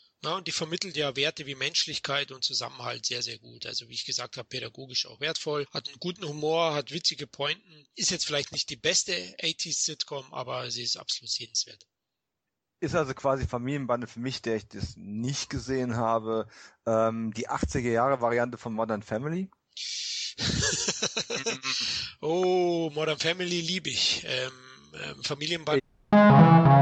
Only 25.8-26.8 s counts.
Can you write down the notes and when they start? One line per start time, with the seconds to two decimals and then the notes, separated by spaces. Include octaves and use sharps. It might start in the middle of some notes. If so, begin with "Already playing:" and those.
26.13 G#3
26.30 C#3
26.39 E3
26.65 C#3